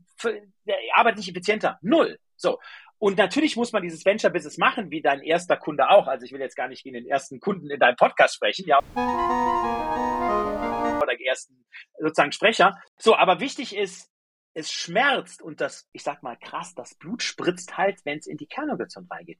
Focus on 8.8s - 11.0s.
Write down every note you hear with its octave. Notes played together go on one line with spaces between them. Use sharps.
B3 G#5
A#5
F4 B5
B3 A#5
F4 B5
A#5
A#3 G#5
D#4
G#5
B3 A#5
F4
F5
G#3 D#5
D4
A#3 F5
G#5
D4
A#5